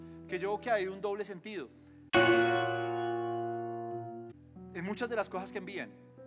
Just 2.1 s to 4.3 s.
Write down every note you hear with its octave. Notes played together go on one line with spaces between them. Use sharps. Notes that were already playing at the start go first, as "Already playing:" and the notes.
A#2 F4 F#4 C#5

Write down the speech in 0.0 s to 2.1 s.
que yo que hay un doble sentido